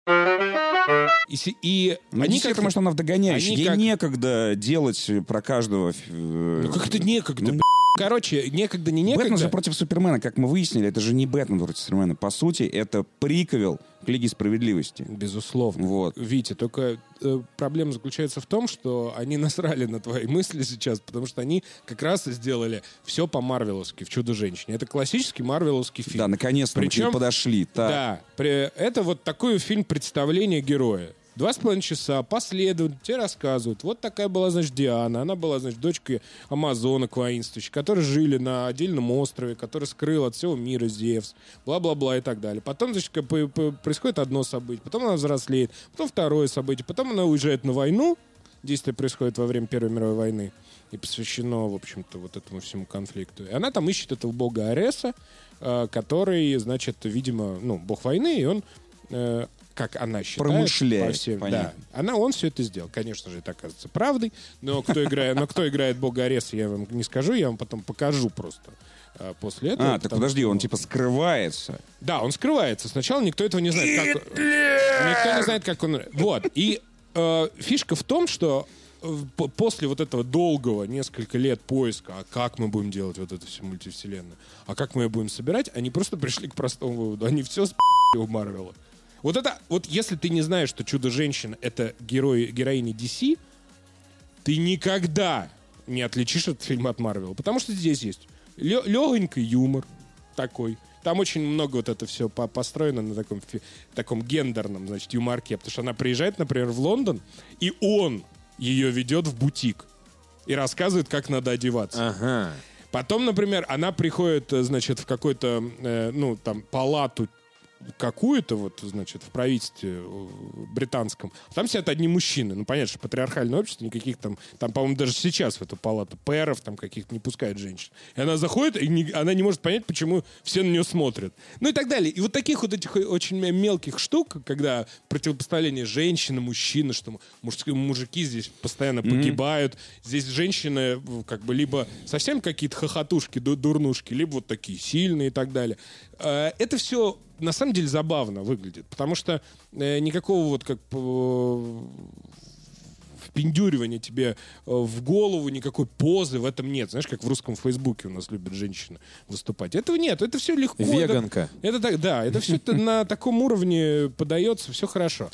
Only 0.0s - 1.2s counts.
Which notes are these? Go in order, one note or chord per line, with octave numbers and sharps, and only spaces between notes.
F3
F#3
G3
D#4
F#4
D3
E5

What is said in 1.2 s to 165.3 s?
И, и Ну, они как-то- потому что она вдогоняющая. они Ей как- некогда делать про каждого... э, Ну как это некогда, Ну? Короче, некогда, не Бэтмен некогда. же против Супермена, как мы выяснили, это же не Бэтмен против Супермена. По сути, это приквел к Лиге Справедливости. Безусловно. Вот. Витя, только э, проблема заключается в том, что они насрали на твои мысли сейчас, потому что они как раз сделали все по-марвеловски в «Чудо-женщине». Это классический марвеловский фильм. Да, наконец-то мы Причем- подошли. Так. Да, при- это вот такой фильм представление героя. Два с половиной часа, последовательно тебе рассказывают. Вот такая была, значит, Диана. Она была, значит, дочкой амазонок воинствующих, которые жили на отдельном острове, который скрыл от всего мира Зевс. Бла-бла-бла и так далее. Потом, значит, происходит одно событие, потом она взрослеет, потом второе событие, потом она уезжает на войну. Действие происходит во время Первой мировой войны и посвящено, в общем-то, вот этому всему конфликту. И она там ищет этого бога Ареса, э, который, значит, видимо, ну, бог войны, и он, э, как она считает... Промышляет, по всем- понятно. да, она, он все это сделал. Конечно же, это оказывается правдой, но кто играет, но кто играет бога Ареса, я вам не скажу, я вам потом покажу просто э, после этого. А, так потому подожди, он типа скрывается. да, он скрывается. Сначала никто этого не знает. Как... Никто не знает, как он... Вот. И э, фишка в том, что э, по- после вот этого долгого несколько лет поиска, а как мы будем делать вот эту всю мультивселенную, а как мы ее будем собирать, они просто пришли к простому выводу. Они все с у Марвела. Вот это, вот если ты не знаешь, что Чудо-женщина это герой, героиня DC, ты никогда не отличишь этот фильм от Марвела. Потому что здесь есть легонький юмор такой. Там очень много вот это все по- построено на таком, таком гендерном, значит, юморке. Потому что она приезжает, например, в Лондон, и он ее ведет в бутик и рассказывает, как надо одеваться. Ага. Потом, например, она приходит, э, значит, в какой-то, э, ну, там, палату какую-то, вот, значит, в правительстве э, британском. Там сидят одни мужчины. Ну, понятно, что патриархальное общество, никаких там, там, по-моему, даже сейчас в эту палату пэров там каких-то не пускают женщин. И она заходит, и не- она не может понять, почему все на нее смотрят. Ну и так далее. И вот таких вот этих очень мелких штук, когда противопоставление женщины, мужчины, что мужские мужики здесь постоянно погибают, здесь женщины э, как бы либо совсем какие-то хохотушки, ду- дурнушки, либо вот такие сильные и так далее. Э, Это все на самом деле забавно выглядит, потому что э, никакого вот как э, впендюривания тебе э, в голову, никакой позы в этом нет. Знаешь, как в русском фейсбуке у нас любят женщины выступать. Этого нет, это все легко. Веганка. Это, это да, это все на таком уровне подается, все хорошо.